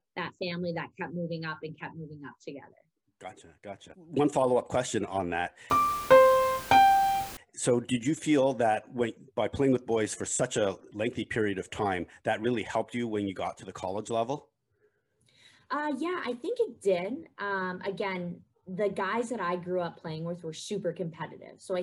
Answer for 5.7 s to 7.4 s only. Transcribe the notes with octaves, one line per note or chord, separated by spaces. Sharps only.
D6
C5
G5